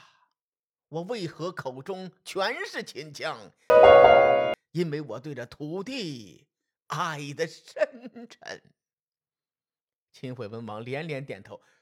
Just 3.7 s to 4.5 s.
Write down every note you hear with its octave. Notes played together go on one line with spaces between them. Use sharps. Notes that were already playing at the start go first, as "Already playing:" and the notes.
Already playing: B4 C#5 D#5
C#5 F5
C#5 F5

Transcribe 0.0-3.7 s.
我为何口中全是秦腔？